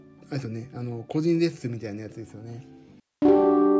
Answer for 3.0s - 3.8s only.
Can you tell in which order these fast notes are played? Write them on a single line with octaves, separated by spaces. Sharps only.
D4 F#4 G4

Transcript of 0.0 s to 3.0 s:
あれですよね、あの、個人レッスンみたいなやつですよね。